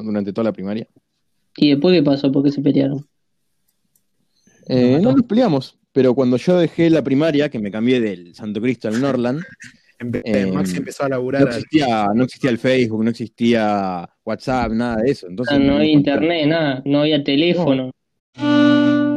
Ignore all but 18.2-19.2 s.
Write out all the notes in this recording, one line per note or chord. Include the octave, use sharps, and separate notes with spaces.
B2 D4